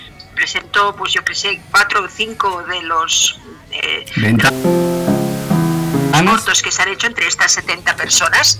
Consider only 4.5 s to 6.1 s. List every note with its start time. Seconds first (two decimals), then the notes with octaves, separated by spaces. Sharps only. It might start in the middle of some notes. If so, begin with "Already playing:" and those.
Already playing: C3
4.64 F3
5.07 C#2
5.50 E2
5.93 C#3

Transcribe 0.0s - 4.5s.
presentó, pues yo que sé, cuatro o cinco de los, eh, los